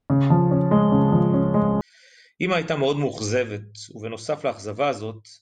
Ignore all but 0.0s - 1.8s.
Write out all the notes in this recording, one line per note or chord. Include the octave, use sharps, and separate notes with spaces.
C#3
F3
C#4
G#3
C#3
F3
C#4
G#3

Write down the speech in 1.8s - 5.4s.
אמא הייתה מאוד מאוכזבת, ובנוסף לאכזבה הזאת,